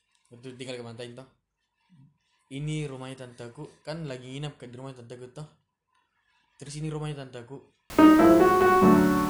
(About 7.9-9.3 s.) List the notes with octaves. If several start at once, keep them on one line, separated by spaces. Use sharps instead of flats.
D#4
G#2 F3 G#3 E4
F#4
F#4
F#2 D3 F#3 A3